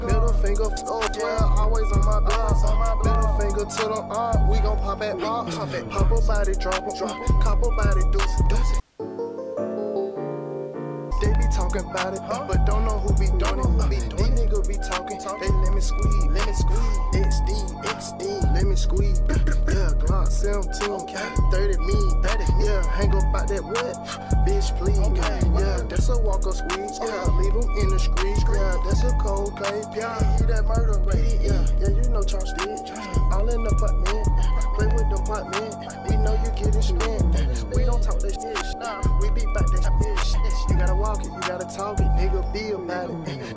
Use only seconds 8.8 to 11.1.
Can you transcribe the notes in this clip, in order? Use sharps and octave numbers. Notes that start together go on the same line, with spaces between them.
A2 F#3 A3 C#4 A4
A#4
C5
A2 F#3 A3 C#4 D5
G#4
G4
D3 F3 A#3
D3 F3 A#3